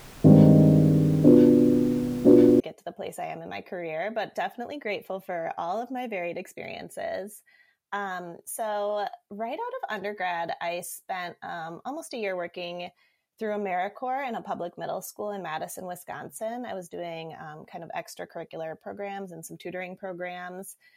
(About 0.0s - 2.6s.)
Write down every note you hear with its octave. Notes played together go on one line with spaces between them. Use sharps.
G2 D#3 G#3 C4 D#4
B2 B3 D4 F4
B2 B3 D4 F4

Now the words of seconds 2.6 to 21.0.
get to the place I am in my career, but definitely grateful for all of my varied experiences. Um, so, right out of undergrad, I spent um, almost a year working through AmeriCorps in a public middle school in Madison, Wisconsin. I was doing um, kind of extracurricular programs and some tutoring programs.